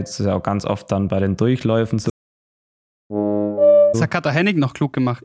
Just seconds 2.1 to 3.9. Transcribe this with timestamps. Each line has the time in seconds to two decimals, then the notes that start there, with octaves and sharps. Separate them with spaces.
3.12 G#2
3.58 D5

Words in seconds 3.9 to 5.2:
Das hat Katha Hennig noch klug gemacht.